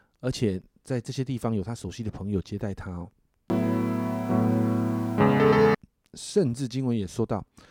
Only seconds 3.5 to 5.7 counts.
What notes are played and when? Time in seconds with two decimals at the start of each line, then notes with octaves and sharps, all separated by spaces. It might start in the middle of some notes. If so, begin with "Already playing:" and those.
Already playing: A2 F#3 B3 E4
4.29 A2 F#3 B3
5.18 E2 C#3 G#3
5.40 A4
5.53 A4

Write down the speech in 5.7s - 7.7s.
甚至经文也说到，